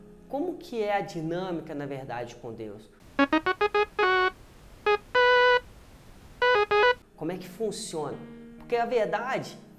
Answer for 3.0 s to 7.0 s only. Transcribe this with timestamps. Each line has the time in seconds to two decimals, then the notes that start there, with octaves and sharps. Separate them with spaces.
3.19 C#4
3.33 D#4
3.46 F#4
3.61 G#4
3.74 G#4
3.99 G#4
4.03 F#4
4.86 G#4
5.15 B4
6.42 B4
6.55 G#4
6.71 G#4
6.83 B4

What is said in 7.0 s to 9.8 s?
Como é que funciona. Porque a verdade